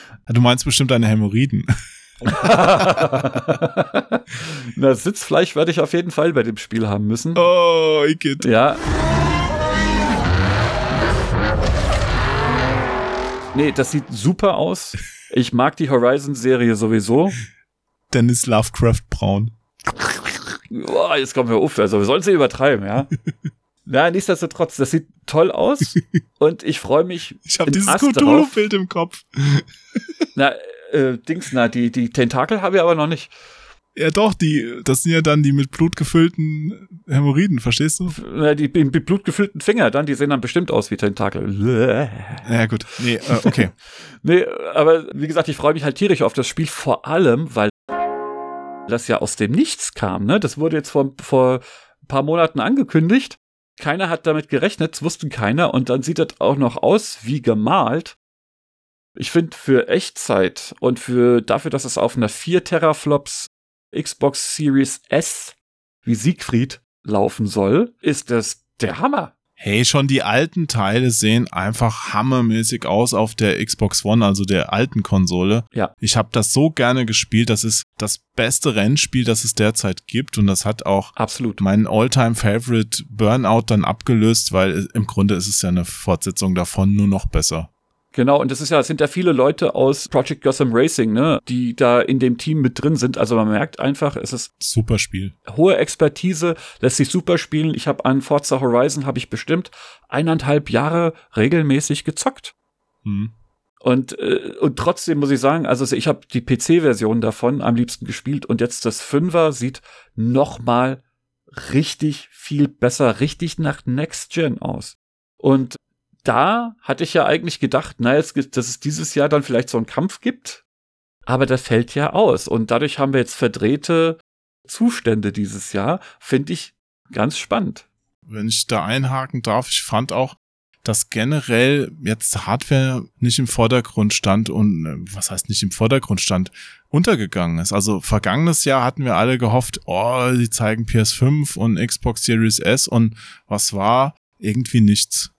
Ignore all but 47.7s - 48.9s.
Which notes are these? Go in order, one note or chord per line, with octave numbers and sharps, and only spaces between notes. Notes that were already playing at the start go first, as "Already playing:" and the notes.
C#3 G#3 F4